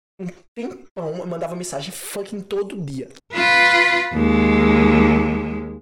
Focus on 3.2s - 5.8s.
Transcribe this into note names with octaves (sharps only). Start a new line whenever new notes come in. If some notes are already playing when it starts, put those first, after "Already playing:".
F4 B4
D#2 G#3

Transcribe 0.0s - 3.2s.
Um tempão, eu mandava mensagem fucking todo dia.